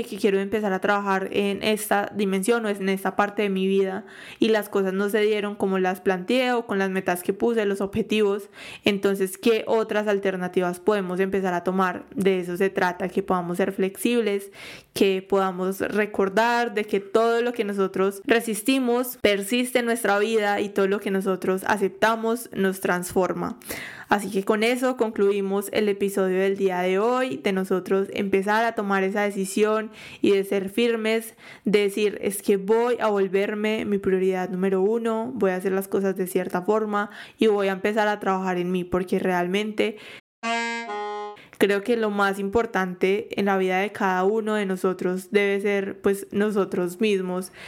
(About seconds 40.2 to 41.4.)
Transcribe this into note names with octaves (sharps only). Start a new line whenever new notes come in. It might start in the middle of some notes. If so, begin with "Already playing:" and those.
A#3
G#3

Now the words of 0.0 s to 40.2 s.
que quiero empezar a trabajar en esta dimensión o en esta parte de mi vida y las cosas no se dieron como las planteé o con las metas que puse, los objetivos, entonces, ¿qué otras alternativas podemos empezar a tomar. De eso se trata, que podamos ser flexibles, que podamos recordar de que todo lo que nosotros resistimos persiste en nuestra vida y todo lo que nosotros aceptamos nos transforma. Así que con eso concluimos el episodio del día de hoy, de nosotros empezar a tomar esa decisión y de ser firmes, de decir es que voy a volverme mi prioridad número uno, voy a hacer las cosas de cierta forma y voy a empezar a trabajar en mí porque realmente